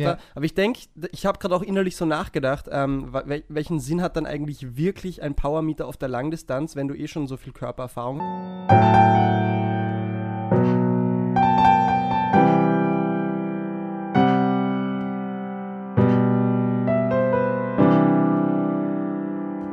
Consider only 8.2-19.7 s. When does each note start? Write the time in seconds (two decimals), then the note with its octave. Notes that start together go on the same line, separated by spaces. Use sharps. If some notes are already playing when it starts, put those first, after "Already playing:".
Already playing: F#3 A5
8.69 A2 F#3 G5
8.82 A5
8.94 G5
9.15 F#5
10.51 B2 F#3
11.36 G5
11.42 A5
11.58 A5
11.65 G5
11.88 G5
12.11 A5
12.33 C3 E3 G3 G5
14.15 C3 G3 F#5
15.97 B2 G3
16.87 E5
17.11 C5
17.33 B4
17.78 C3 E3 G3 D4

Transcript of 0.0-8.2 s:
Ja. Aber ich denke, ich habe gerade auch innerlich so nachgedacht, ähm, wel welchen Sinn hat dann eigentlich wirklich ein Powermeter auf der Langdistanz, wenn du eh schon so viel Körpererfahrung